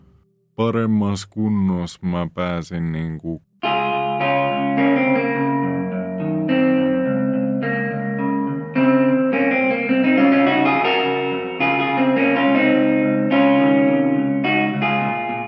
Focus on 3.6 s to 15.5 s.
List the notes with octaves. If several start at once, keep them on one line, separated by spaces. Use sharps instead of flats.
C#2 F4 G#4
C#2
C#3 C#4 F4
C#2
C#3 A#3 C#4
C4
C#3
A#3
C#3
F#2
F#2
D#3
F#2 C4
F#2
C#2
C#2
C#2 A#3
C#2
C#3
D#2
C#3 C4
D#2
A#2 A#3 C#4
C4
C2
A#3
C2 C4
C4 D#4
C2 C#4 F4
C#4 F4
C#3 D#4 F#4
F4 G#4
F2
F#4 A#4
C#3
F2
C#3 F4 G#4
F4 G#4
C#3
C4
C#3 A#3 C#4
C#4 F4
C#2
C4 D#4
C#2
C#2
C#2 C#4 F4
D#3
C3
C#2
C#2 D#4 F#4
C#2
F4 G#4
A#2
A#2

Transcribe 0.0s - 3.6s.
paremmassa kunnossa, mä pääsin niin kuin